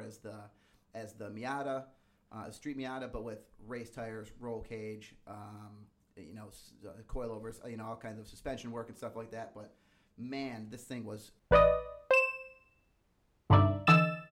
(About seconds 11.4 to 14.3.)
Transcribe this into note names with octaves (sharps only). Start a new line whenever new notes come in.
A1 B4 D5 D#5 D#6
C5 E7
C2 G2 D3 D#4 D5 E5
D3 E3 D#5 E6 A6 E7